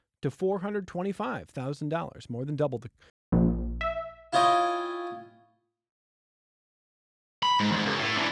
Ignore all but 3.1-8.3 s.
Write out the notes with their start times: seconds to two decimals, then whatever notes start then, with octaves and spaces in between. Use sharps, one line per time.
3.32 A#1
3.81 E5
4.33 E4 F4 C#5 D#5 G5 G#5
7.43 B5
7.60 G#2
7.72 E2 G#2
7.86 C#2 F#2
7.99 A2
8.16 D3 E3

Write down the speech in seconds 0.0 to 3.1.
to $425,000, more than double the,